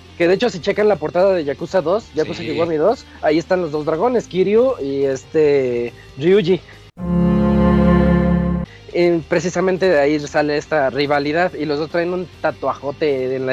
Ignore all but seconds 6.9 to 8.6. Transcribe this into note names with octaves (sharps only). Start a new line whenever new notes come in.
C#2 F3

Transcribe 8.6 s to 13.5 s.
Y precisamente de ahí sale esta rivalidad y los dos traen un tatuajote en la